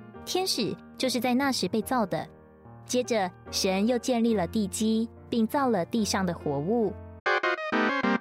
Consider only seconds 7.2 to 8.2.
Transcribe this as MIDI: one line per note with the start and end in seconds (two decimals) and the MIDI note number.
7.26 7.38 66
7.26 7.38 68
7.26 7.38 72
7.26 7.38 74
7.26 7.38 79
7.43 7.54 65
7.43 7.54 66
7.43 7.54 72
7.43 7.54 75
7.58 7.70 75
7.72 7.89 57
7.72 7.89 59
7.72 7.89 63
7.72 7.89 67
7.89 8.01 61
7.89 8.01 72
8.03 8.16 55
8.03 8.16 58
8.03 8.16 60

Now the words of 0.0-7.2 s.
天使就是在那时被造的。接着，神又建立了地基，并造了地上的活物。